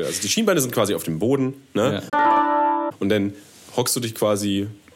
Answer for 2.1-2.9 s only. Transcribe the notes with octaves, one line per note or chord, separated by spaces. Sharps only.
D4
A#4
E4
D5
D4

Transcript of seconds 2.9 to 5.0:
Und dann hockst du dich quasi